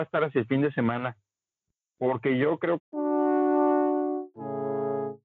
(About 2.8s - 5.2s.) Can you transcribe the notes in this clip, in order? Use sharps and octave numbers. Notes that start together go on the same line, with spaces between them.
D4 F#4
A2 C#3 E4 G#4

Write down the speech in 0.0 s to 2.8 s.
estar hacia el fin de semana? Porque yo creo